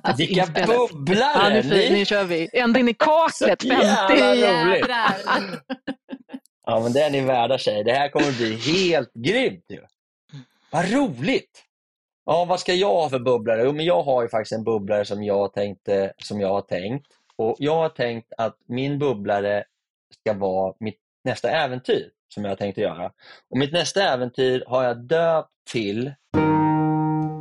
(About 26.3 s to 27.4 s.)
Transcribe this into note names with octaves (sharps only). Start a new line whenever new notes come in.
D#3 D#4 A#4